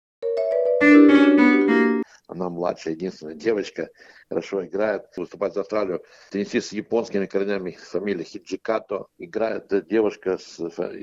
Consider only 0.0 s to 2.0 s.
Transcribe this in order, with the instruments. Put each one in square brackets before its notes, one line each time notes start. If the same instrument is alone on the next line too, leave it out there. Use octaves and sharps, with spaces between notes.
[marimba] A#4 C#5
C#5 E5
B4 D5
B4 D5
[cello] D4 [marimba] B4 D5
[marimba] A#4
E4 G4
[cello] C#4 [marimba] D4 F#4
[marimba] D4 F#4
[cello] B3 [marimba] D4 F#4
[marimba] G4
F#4
[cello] A#3 [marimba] E4 G4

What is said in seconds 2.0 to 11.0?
Она младшая, единственная девочка, хорошо играет, выступает за Австралию. Теннисист с японскими корнями, фамилия Хиджикато. Играет девушка с